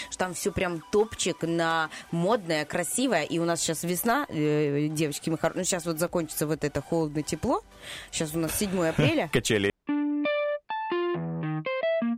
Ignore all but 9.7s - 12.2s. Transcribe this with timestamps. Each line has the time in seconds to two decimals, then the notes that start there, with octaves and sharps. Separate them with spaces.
9.89 D4
10.25 D5
10.70 A5
10.92 F4
11.14 E2
11.43 D#3
11.66 C5
11.83 E5
12.02 A#3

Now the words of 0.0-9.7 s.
что там все прям топчик на модное, красивое. И у нас сейчас весна, э, девочки, мы хор- ну сейчас вот закончится вот это холодно-тепло. Сейчас у нас 7 апреля. Качели